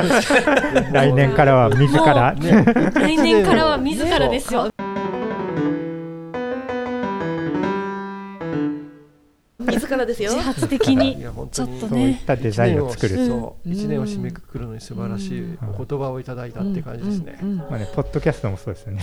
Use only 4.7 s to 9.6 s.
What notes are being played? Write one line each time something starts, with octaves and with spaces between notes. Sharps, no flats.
G3
G3
F#3
B3
A3
G3
F#3
E3
D3
E3
B3
C4
B3
B3
G3
E3
E3
D3
F#3
G3
E3
D3